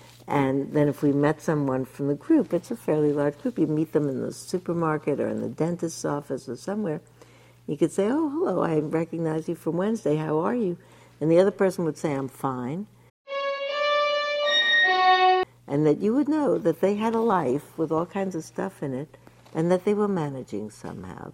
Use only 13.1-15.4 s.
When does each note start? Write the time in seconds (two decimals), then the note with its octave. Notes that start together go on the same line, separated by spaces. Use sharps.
13.28 C#5
13.67 D5
14.45 A#6
14.84 F#4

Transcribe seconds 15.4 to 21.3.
And that you would know that they had a life with all kinds of stuff in it and that they were managing somehow.